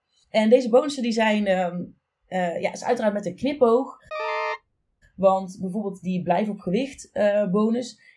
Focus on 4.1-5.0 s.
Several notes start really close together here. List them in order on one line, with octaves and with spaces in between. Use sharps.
D#5 D6 A4 A#5 C6